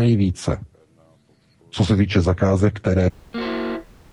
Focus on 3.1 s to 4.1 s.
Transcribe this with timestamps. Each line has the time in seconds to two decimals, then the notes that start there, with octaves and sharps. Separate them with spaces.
3.34 A#3
3.38 F#4
3.41 C5
3.45 E4